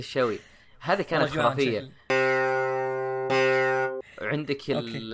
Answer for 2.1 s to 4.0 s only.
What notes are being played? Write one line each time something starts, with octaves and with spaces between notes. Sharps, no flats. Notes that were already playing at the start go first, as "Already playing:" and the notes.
Already playing: C3
C3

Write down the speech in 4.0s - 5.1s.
عندك. ال